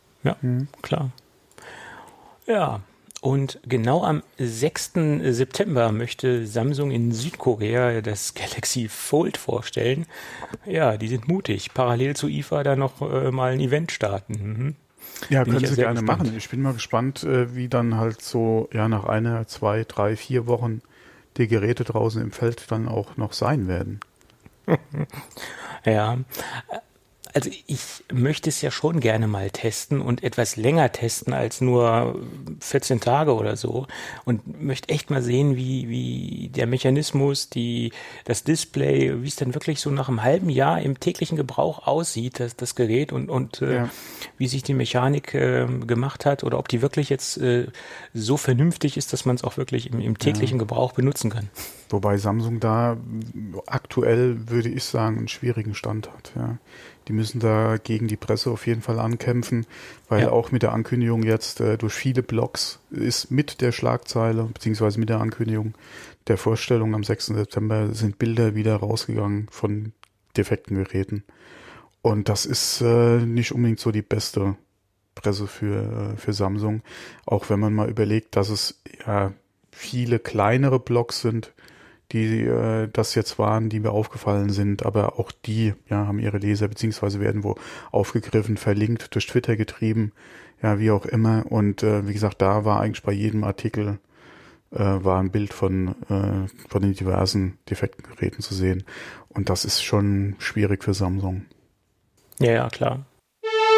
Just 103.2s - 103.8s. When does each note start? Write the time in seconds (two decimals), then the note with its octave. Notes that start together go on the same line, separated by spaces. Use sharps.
103.42 A4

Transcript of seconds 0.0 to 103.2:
Ja, mhm. klar. Ja, und genau am 6. September möchte Samsung in Südkorea das Galaxy Fold vorstellen. Ja, die sind mutig. Parallel zu IFA da noch äh, mal ein Event starten. Mhm. Ja, Bin können Sie gerne gespannt. machen. Ich bin mal gespannt, äh, wie dann halt so, ja, nach einer, zwei, drei, vier Wochen die Geräte draußen im Feld dann auch noch sein werden. ja, also ich möchte es ja schon gerne mal testen und etwas länger testen als nur 14 Tage oder so und möchte echt mal sehen, wie, wie der Mechanismus, die, das Display, wie es dann wirklich so nach einem halben Jahr im täglichen Gebrauch aussieht, das, das Gerät und, und äh, ja. Wie sich die Mechanik äh, gemacht hat oder ob die wirklich jetzt äh, so vernünftig ist, dass man es auch wirklich im, im täglichen ja. Gebrauch benutzen kann. Wobei Samsung da aktuell, würde ich sagen, einen schwierigen Stand hat. Ja. Die müssen da gegen die Presse auf jeden Fall ankämpfen, weil ja. auch mit der Ankündigung jetzt äh, durch viele Blogs ist mit der Schlagzeile, beziehungsweise mit der Ankündigung der Vorstellung am 6. September sind Bilder wieder rausgegangen von defekten Geräten. Und das ist äh, nicht unbedingt so die beste Presse für, äh, für Samsung. Auch wenn man mal überlegt, dass es ja viele kleinere Blogs sind, die äh, das jetzt waren, die mir aufgefallen sind, aber auch die ja, haben ihre Leser beziehungsweise werden wo aufgegriffen, verlinkt, durch Twitter getrieben, ja, wie auch immer. Und äh, wie gesagt, da war eigentlich bei jedem Artikel äh, war ein Bild von, äh, von den diversen defekten Geräten zu sehen. Und das ist schon schwierig für Samsung. Ja, ja, klar.